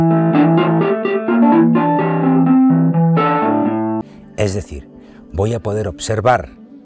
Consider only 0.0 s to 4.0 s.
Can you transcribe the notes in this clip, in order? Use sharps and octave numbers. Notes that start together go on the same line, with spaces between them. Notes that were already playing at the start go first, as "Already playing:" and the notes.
Already playing: E3
A3
E3 D4
A3 F4
A3 G4
A3 G4
A#3 F4
D4
E3 E4
D4 F4
E3 G4
C4
C4
E3
E3
D4 A4
A2
A2